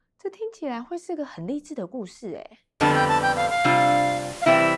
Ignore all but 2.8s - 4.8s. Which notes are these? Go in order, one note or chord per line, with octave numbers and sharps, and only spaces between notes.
F2 D3 G3 B3 A5
G5
A5
G5
F5
F5
C3 G3 D4 F4
F5
C3 E3 G3 C4 E4 E5